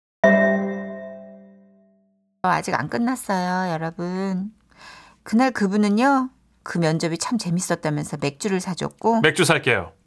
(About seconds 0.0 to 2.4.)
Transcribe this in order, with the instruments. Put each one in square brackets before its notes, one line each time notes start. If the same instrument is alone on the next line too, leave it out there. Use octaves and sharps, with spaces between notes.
[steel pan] G3 C5 [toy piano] E5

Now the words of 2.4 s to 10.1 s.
아직 안 끝났어요, 여러분. 그날 그분은요. 그 면접이 참 재밌었다면서 맥주를 사줬고 맥주 살게요.